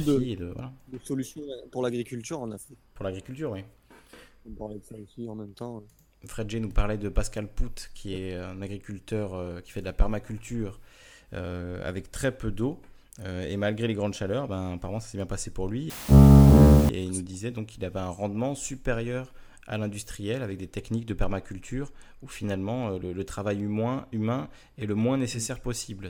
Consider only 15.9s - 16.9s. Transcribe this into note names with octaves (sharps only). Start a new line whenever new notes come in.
C#2
D2